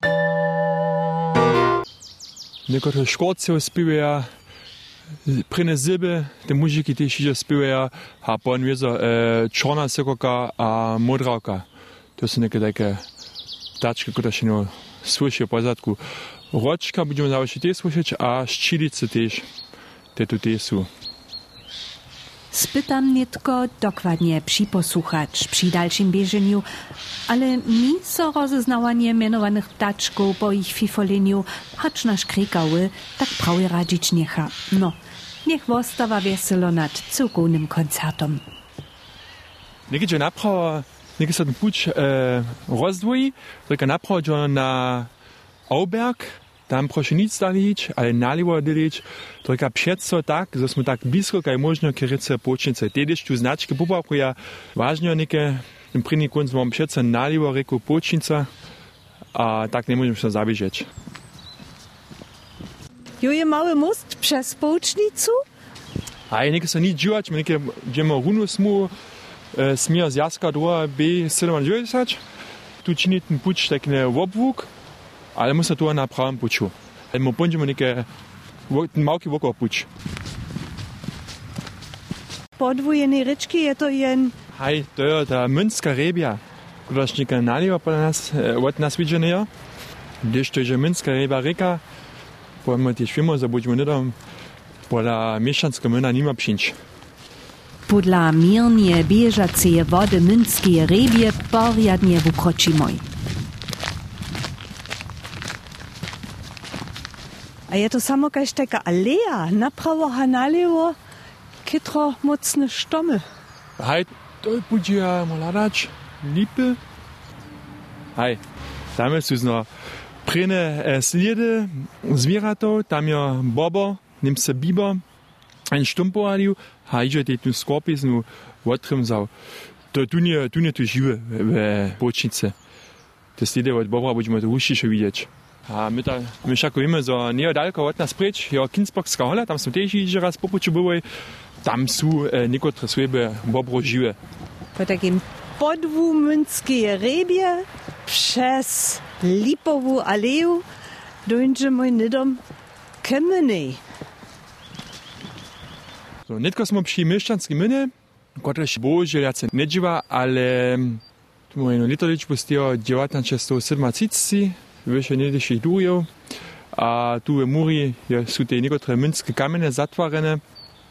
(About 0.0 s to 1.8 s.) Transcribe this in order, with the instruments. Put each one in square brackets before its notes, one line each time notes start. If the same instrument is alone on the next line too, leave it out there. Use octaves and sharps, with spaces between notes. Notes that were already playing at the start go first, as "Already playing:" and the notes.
[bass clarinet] E3 [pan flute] D5 [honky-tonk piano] A6
[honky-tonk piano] B1 A#4 [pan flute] D6
[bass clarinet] F4 [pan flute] G4